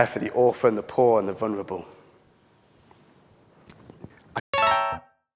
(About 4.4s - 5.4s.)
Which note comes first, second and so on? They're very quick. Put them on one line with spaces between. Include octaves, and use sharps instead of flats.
C#5 A5 E5 A#5 G5